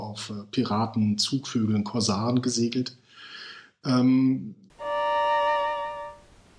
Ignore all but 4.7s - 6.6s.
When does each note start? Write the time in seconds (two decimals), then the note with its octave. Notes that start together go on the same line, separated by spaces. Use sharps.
4.83 D5 A#5